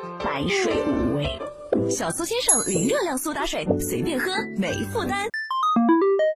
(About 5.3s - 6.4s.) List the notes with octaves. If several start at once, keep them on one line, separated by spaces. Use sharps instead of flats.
A6
C6
D#6
A#3
E4
G4
D#5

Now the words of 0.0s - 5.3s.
白水无味。小苏先生零热量苏打水，随便喝没负担。